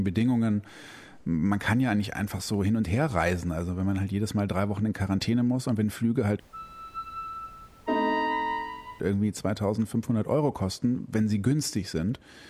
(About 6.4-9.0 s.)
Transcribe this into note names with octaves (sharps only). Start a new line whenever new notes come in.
E6
A3 C4 D#4 A#5 B5